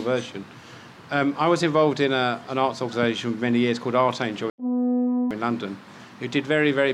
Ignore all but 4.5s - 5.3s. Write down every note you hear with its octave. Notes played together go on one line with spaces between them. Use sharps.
B3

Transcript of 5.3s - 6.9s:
in London, who did very, very